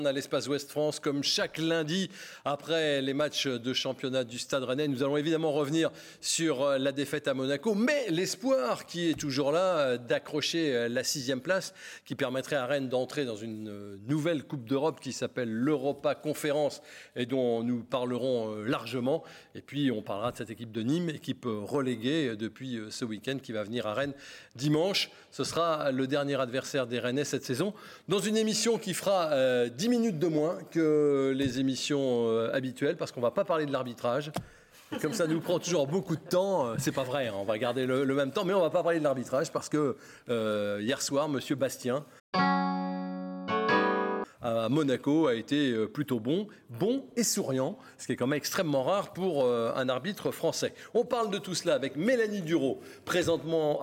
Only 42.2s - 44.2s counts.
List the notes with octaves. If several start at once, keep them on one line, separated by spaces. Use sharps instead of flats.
F#3 C#4 C#5
A3 C#5 F#5
G3 B3 D#4 C#5